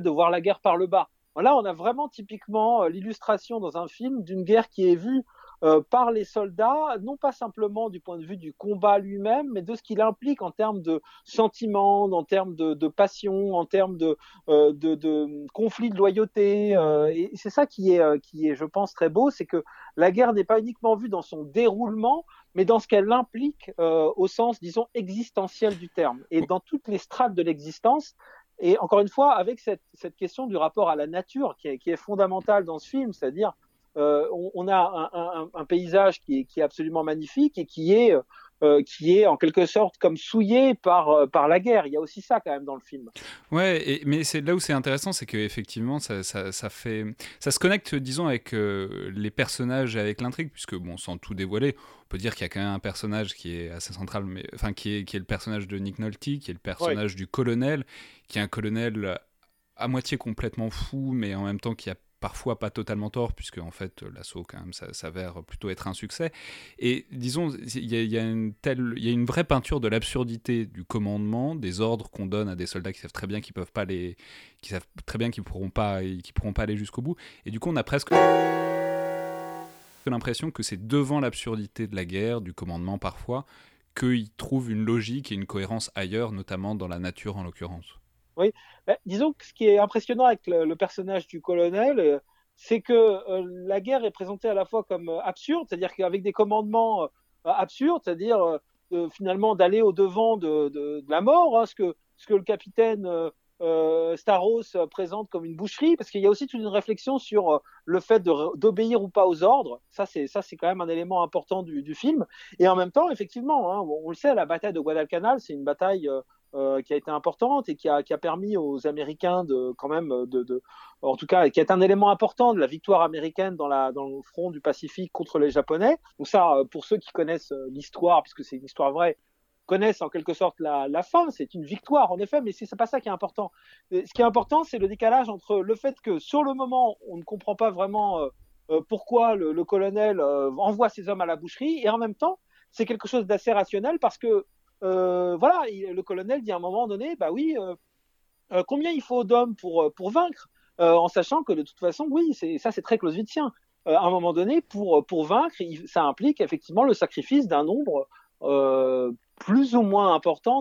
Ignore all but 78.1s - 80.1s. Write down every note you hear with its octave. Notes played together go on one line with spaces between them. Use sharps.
E3 F#4 G4 A#4 C#5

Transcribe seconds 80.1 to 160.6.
l'impression que c'est devant l'absurdité de la guerre, du commandement parfois, qu'ils trouvent une logique et une cohérence ailleurs, notamment dans la nature en l'occurrence. Oui, bah, disons que ce qui est impressionnant avec le personnage du colonel euh, c'est que euh, la guerre est présentée à la fois comme euh, absurde, c'est-à-dire qu'avec des commandements euh, absurdes, c'est-à-dire finalement d'aller au devant de, de, de la mort, hein, ce que ce que le capitaine euh, Staros présente comme une boucherie, parce qu'il y a aussi toute une réflexion sur le fait d'obéir ou pas aux ordres. Ça, c'est ça, c'est quand même un élément important du, du, film. Et en même temps, effectivement, hein, on, le sait, la bataille de Guadalcanal, c'est une bataille euh, qui a été importante et qui a, qui a, permis aux Américains de quand même de, de, en tout cas qui est un élément important de la victoire américaine dans la dans le front du Pacifique contre les Japonais. Donc ça, euh, pour ceux qui connaissent euh, l'histoire, puisque c'est une histoire vraie, connaissent en quelque sorte la, la fin. C'est une victoire en effet, mais c'est pas ça qui est important. Ce qui est important, c'est le décalage entre le fait que sur le moment, on ne comprend pas vraiment pourquoi le, le colonel envoie ses hommes à la boucherie, et en même temps, c'est quelque chose d'assez rationnel parce que euh, voilà, le colonel dit à un moment donné, bah oui, euh, euh, combien il faut d'hommes pour pour vaincre, en sachant que de toute façon, oui, c'est ça, c'est très clausewitzien. à un moment donné, pour pour vaincre, ça implique effectivement le sacrifice d'un nombre plus ou moins important